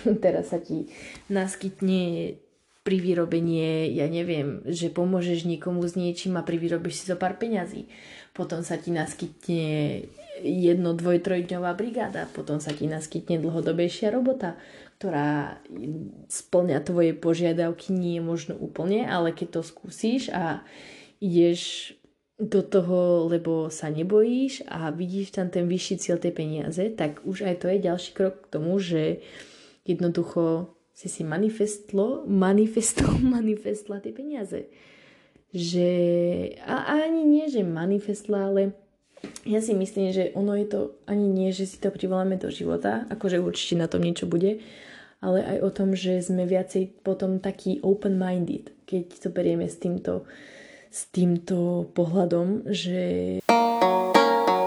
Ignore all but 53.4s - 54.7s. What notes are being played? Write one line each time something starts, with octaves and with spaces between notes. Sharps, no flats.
A#3
F#3
A#3 C#4 A#4
F#3